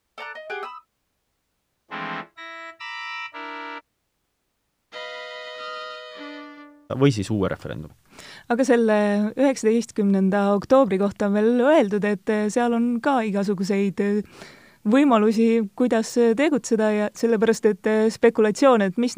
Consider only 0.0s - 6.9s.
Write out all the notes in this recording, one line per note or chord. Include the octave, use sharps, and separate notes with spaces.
A4 D5 A#5 F#6
D#5
G4 G#4 F#5 G5
B5 D#6 E6
E3 F3 G#3 A3 C4 D4
E4 A#6
A#5 B5 D6 E6
D4 E4 A#4
B4 D#5 F5 B5
D#6 F6
D4 D5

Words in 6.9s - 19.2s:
teha, või siis uue referendumi aga selle üheksateistkümnenda oktoobri kohta on veel öeldud, et seal on ka igasuguseid võimalusi, kuidas tegutseda ja sellepärast, et spekulatsioon, et mis